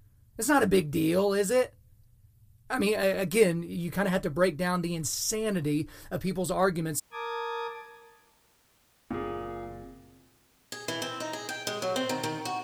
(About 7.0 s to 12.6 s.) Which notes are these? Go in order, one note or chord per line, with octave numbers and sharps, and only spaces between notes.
A#4 A5 D6 D#6 G#6
F#1 A#2 A#3 C4 G#4
G#4
E3
C4
D#4
G#4
G5
G#3
F#3
C4
D#3
D#3
F#4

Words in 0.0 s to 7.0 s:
It's not a big deal, is it? I mean, again, you kind of have to break down the insanity of people's arguments